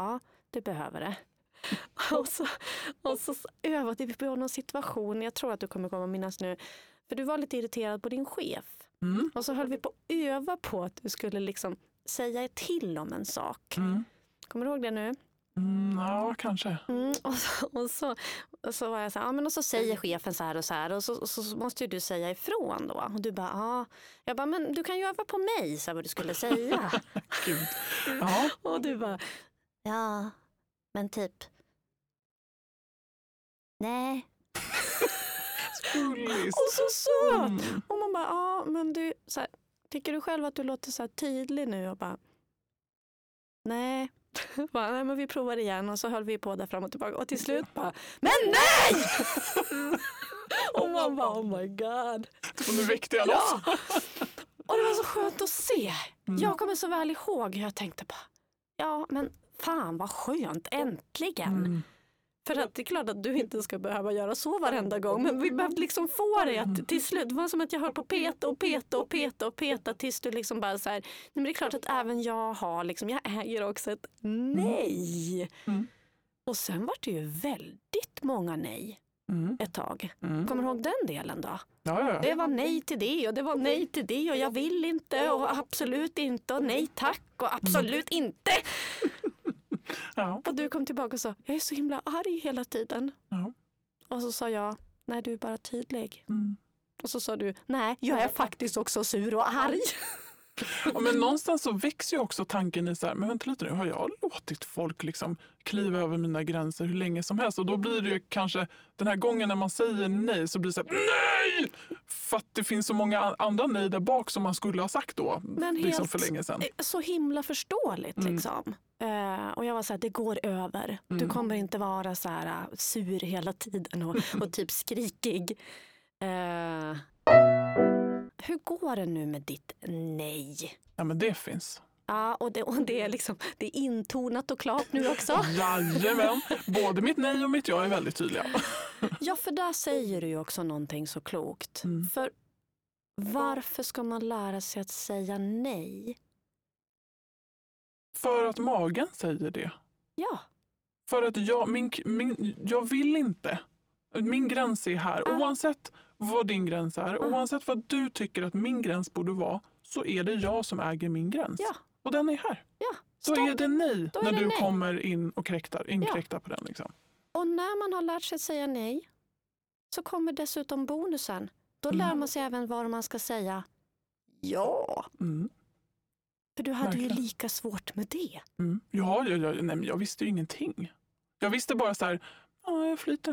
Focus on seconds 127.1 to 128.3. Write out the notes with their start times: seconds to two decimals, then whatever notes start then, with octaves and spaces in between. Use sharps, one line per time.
127.27 D#5
127.30 B2 E5
127.76 G3 B3 E4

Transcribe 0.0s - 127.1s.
ja det behöver det. och så, och så övade vi på någon situation, jag tror att du kommer komma minnas nu. För du var lite irriterad på din chef. Mm. Och så höll vi på att öva på att du skulle liksom säga till om en sak. Mm. Kommer du ihåg det nu? Mm, ja, kanske. Mm, och, så, och, så, och så var jag så här, ja, men och så säger chefen så här och så här och så, och så måste ju du säga ifrån då. Och du bara, ja. Jag bara, men du kan ju öva på mig, så här, vad du skulle säga. Gud. Ja. och du bara, ja, men typ, nej. Och så söt! Mm. Och man bara, ja men du, så här, tycker du själv att du låter så här tydlig nu? Och bara, nej. Bara, nej men vi provar igen och så höll vi på där fram och tillbaka och till slut bara, men nej! och man bara, oh my god. Och nu väckte jag loss. Ja. Och det var så skönt att se. Mm. Jag kommer så väl ihåg hur jag tänkte bara, ja men fan vad skönt, äntligen. Mm. För att det är klart att du inte ska behöva göra så varenda gång. Men vi behövde liksom få dig att till slut, det var som att jag höll på att peta och peta och peta och peta tills du liksom bara så här, nej men det är klart att även jag har, liksom, jag äger också ett nej. Mm. Och sen var det ju väldigt många nej Mm. ett tag. Mm. Kommer du ihåg den delen då? Ja, ja, Det var nej till det och det var nej till det och jag vill inte och absolut inte och nej tack och absolut inte. Ja. Och du kom tillbaka och sa, jag är så himla arg hela tiden. ja. Och så sa jag, nej du är bara tydlig. Mm. Och så sa du, nej jag är faktiskt också sur och arg. Ja, men någonstans så växer ju också tanken i så här, men vänta lite nu, har jag låtit folk liksom kliva över mina gränser hur länge som helst? Och då blir det ju kanske, den här gången när man säger nej så blir det så här, nej! För att det finns så många andra nej där bak som man skulle ha sagt då, Men liksom helt- för länge sedan. Så himla förståeligt liksom. Eh, och jag var så här, det går över. Du kommer inte vara så här uh, sur hela tiden och, och typ skrikig. Eh,